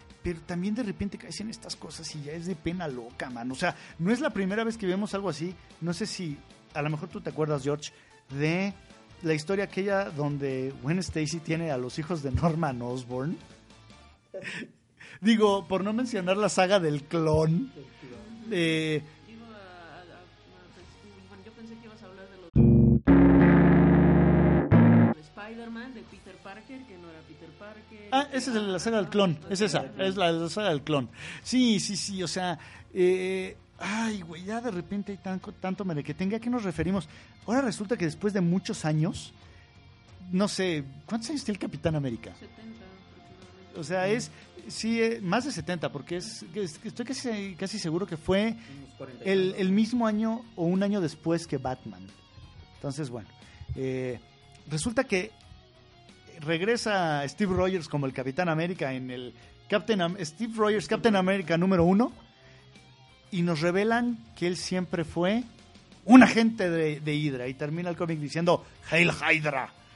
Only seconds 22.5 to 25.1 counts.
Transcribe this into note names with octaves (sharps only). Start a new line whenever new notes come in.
C#2 A#2
C2 F3 C#4
D2 F3
A2 E3 A#3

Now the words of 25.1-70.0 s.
de Spider-Man, de Peter Parker, que no era Peter Parker. Ah, esa es la saga del clon, es esa, es la, la saga del clon. Sí, sí, sí, o sea, eh, ay, güey, ya de repente hay tanto, tanto merequetengue, ¿a qué nos referimos? Ahora resulta que después de muchos años, no sé, ¿cuántos años tiene el Capitán América? 70 aproximadamente. O sea, es, sí, eh, más de 70, porque es, es- estoy casi, casi seguro que fue Unos 40 el, mismo año o un año después que Batman. Entonces, bueno, eh, resulta que regresa Steve Rogers como el Capitán América en el Captain Am- Steve Rogers Captain América número uno y nos revelan que él siempre fue un agente de, de Hydra y termina el cómic diciendo Hail Hydra